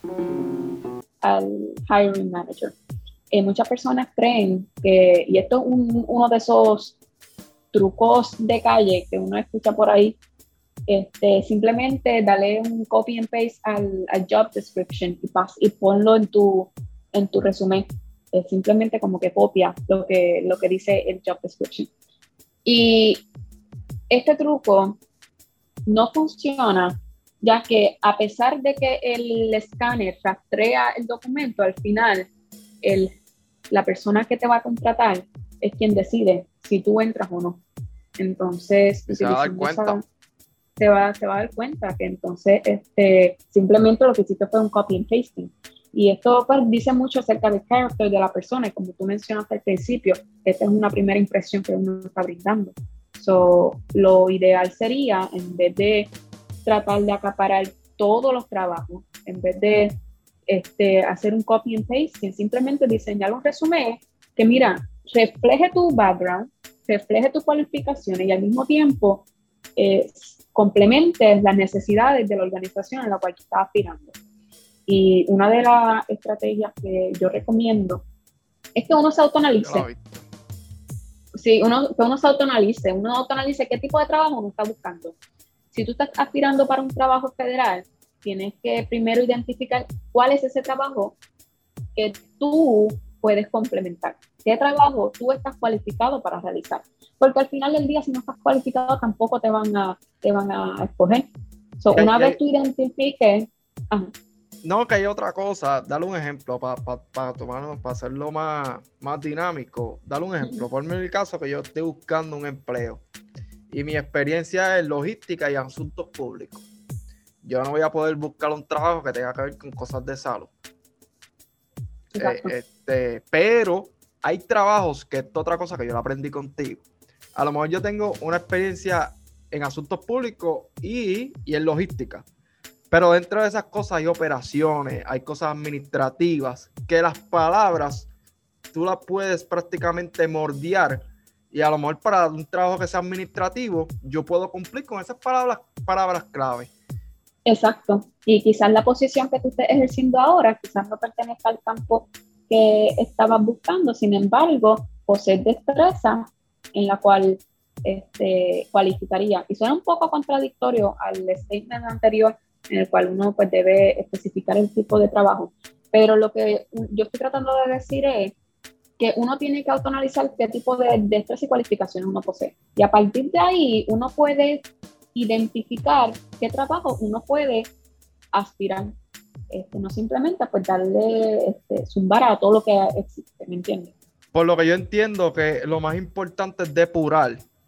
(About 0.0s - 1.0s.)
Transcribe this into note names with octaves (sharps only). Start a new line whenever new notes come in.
F3
F#3
F3
C#3
C3
B2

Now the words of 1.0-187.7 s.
al hiring manager. Eh, muchas personas creen que, y esto es uno de esos trucos de calle que uno escucha por ahí, este, simplemente dale un copy and paste al, job description y, pas, y ponlo en tu, en tu resumen. Es simplemente como que copia lo que, lo que dice el job description. Y este truco no funciona, ya que a pesar de que el escáner rastrea el documento, al final el, la persona que te va a contratar es quien decide si tú entras o no. Entonces, se va a dar cuenta. Se, va, se va a dar cuenta que entonces este, simplemente lo que hiciste fue un copy and pasting. Y esto pues, dice mucho acerca del carácter de la persona, y como tú mencionaste al principio, esta es una primera impresión que uno está brindando. So, lo ideal sería, en vez de tratar de acaparar todos los trabajos, en vez de este, hacer un copy and paste, simplemente diseñar un resumen que, mira, refleje tu background, refleje tus cualificaciones y al mismo tiempo eh, complementes las necesidades de la organización en la cual tú estás aspirando. Y una de las estrategias que yo recomiendo es que uno se autoanalice. Sí, uno, que uno se autoanalice, uno autoanalice qué tipo de trabajo uno está buscando. Si tú estás aspirando para un trabajo federal, tienes que primero identificar cuál es ese trabajo que tú puedes complementar. ¿Qué trabajo tú estás cualificado para realizar? Porque al final del día, si no estás cualificado, tampoco te van a, te van a escoger. una vez tú identifiques... No, que hay otra cosa. Dale un ejemplo para para para hacerlo más, más dinámico. Dale un ejemplo. Ponme el caso que yo estoy buscando un empleo y mi experiencia es logística y asuntos públicos. Yo no voy a poder buscar un trabajo que tenga que ver con cosas de salud. Eh, este, pero hay trabajos que es otra cosa que yo la aprendí contigo. A lo mejor yo tengo una experiencia en asuntos públicos y, en logística. Pero dentro de esas cosas hay operaciones, hay cosas administrativas, que las palabras tú las puedes prácticamente mordear. Y a lo mejor para un trabajo que sea administrativo, yo puedo cumplir con esas palabras, palabras clave. Exacto. Y quizás la posición que tú estés ejerciendo ahora, quizás no pertenezca al campo que estabas buscando, sin embargo, posees destreza en la cual este, cualificaría. Y suena un poco contradictorio al statement anterior, en el cual uno pues, debe especificar el tipo de trabajo. Pero lo que yo estoy tratando de decir es que uno tiene que autoanalizar qué tipo de destreza y cualificaciones uno posee. Y a partir de ahí, uno puede identificar qué trabajo uno puede aspirar. Este, no simplemente pues darle, este, zumbar a todo lo que existe, ¿me entiendes? Por lo que yo entiendo que lo más importante es depurar,